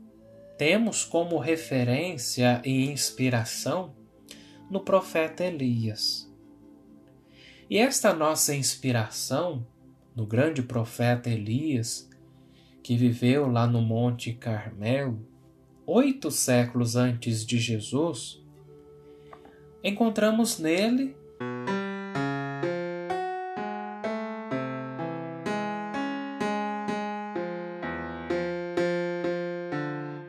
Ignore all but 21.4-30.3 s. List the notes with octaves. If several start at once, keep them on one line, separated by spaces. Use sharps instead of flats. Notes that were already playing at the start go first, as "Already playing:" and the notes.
Already playing: B2
G3
C#3
F3
F#4
G#3
A3
C3
E3
G#3
C#4
G#3
G#3
F3
E2
F3
F3
F3
D3